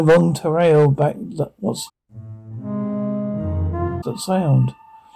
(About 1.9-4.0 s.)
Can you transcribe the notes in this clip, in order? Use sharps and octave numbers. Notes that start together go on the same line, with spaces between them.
A2
C3 G#3
F2 D#3
F#2 C3 F4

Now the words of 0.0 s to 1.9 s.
the wrong trail back. What's